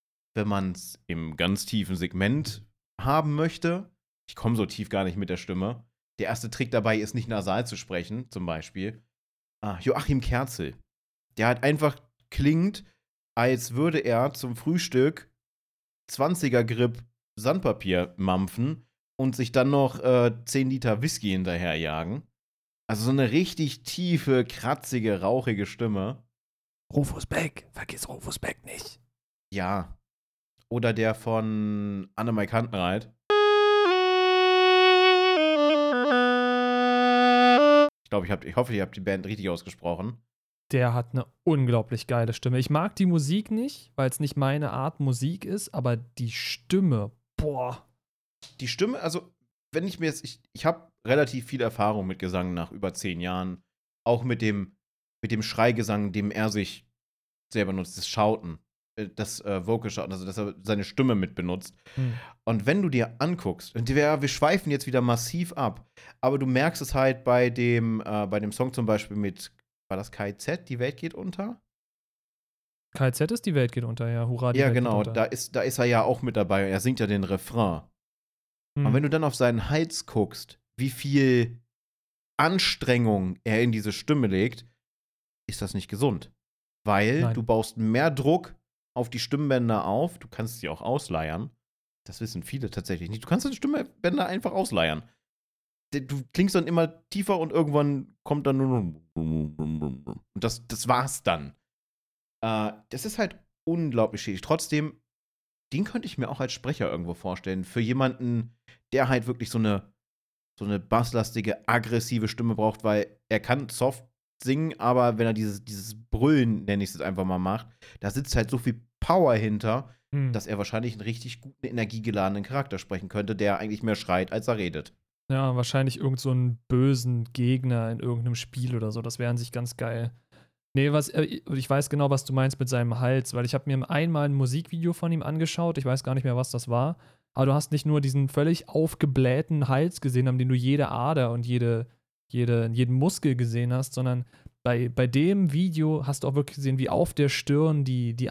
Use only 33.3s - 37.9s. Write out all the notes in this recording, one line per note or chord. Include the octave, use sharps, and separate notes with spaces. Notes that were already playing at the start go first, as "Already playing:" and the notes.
Already playing: G#4
F4
F#4
D#4
D4
D#4
D4
B3
D4
B3
D4